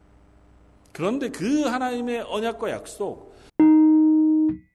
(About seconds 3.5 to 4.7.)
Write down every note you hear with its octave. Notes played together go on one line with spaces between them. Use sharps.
D#4